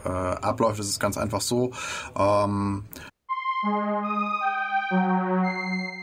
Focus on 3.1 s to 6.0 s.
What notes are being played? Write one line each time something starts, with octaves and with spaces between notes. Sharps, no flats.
C6
G#3
D#6
G5
F#3
C7